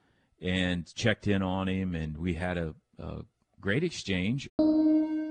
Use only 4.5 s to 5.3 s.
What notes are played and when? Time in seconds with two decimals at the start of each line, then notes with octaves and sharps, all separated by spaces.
4.59 D#4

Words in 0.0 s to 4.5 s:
and checked in on him, and we had a, a great exchange,